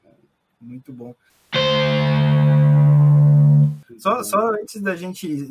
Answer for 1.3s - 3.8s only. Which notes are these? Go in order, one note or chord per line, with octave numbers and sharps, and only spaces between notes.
D2 C5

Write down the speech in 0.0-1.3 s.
Muito bom.